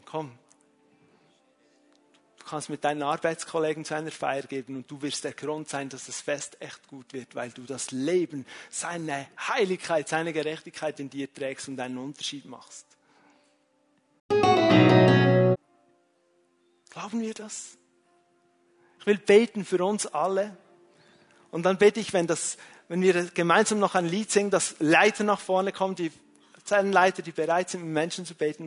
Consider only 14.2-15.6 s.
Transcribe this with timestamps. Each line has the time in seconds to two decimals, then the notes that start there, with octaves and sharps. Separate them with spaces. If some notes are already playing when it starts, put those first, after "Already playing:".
14.30 G#4
14.43 F#4
14.57 E4
14.70 B2 F#3 D#4
14.89 D#4
15.08 C#4